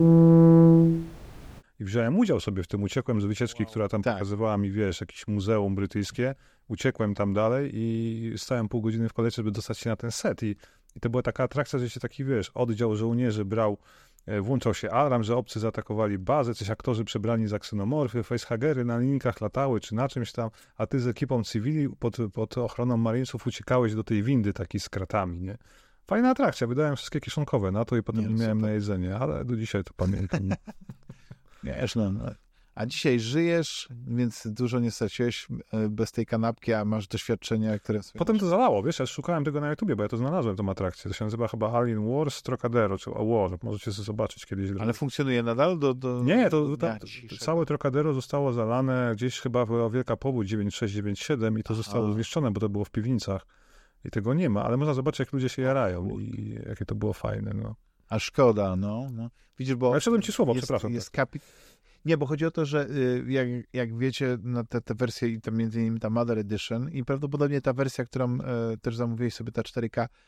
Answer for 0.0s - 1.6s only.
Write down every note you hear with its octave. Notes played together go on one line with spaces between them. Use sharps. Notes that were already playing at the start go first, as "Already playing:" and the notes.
Already playing: E3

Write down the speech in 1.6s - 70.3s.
i wziąłem udział sobie w tym, uciekłem z wycieczki, która tam Tak. pokazywała mi, wiesz, jakieś muzeum brytyjskie, uciekłem tam dalej i stałem pół godziny w kolejce, żeby dostać się na ten set i I to była taka atrakcja, że się taki, wiesz, oddział żołnierzy brał, włączał się alarm, że obcy zaatakowali bazę, coś aktorzy przebrani za ksenomorfy, facehagery na linkach latały, czy na czymś tam, a ty z ekipą cywili pod, pod ochroną marinesów uciekałeś do tej windy takiej z kratami, nie? Fajna atrakcja, wydałem wszystkie kieszonkowe na to i potem Nie, nie, miałem super. na jedzenie, ale do dzisiaj to pamiętam. Wiesz, no, no. A dzisiaj żyjesz, więc dużo nie straciłeś e, bez tej kanapki, a masz doświadczenia, które... Potem to zalało, wiesz, ja szukałem tego na YouTubie, bo ja to znalazłem, tą atrakcję. To się nazywa chyba Alien Wars Trocadero, czy War. Możecie sobie zobaczyć kiedyś. Ale funkcjonuje nadal do... do... Nie, to, dzisiejszego? całe Trocadero zostało zalane gdzieś chyba była Wielka Powódź 9697 i to zostało zniszczone, bo to było w piwnicach. I tego nie ma, ale można zobaczyć, jak ludzie się jarają i jakie to było fajne, no. A szkoda, no. no. Widzisz, bo... Ale wszedłem ci słowo, jest, przepraszam. Jest kapi... Nie, bo chodzi o to, że y, jak, jak wiecie, na te, te wersje i tam między innymi ta Mother Edition i prawdopodobnie ta wersja, którą e, też zamówiłeś sobie, ta 4K,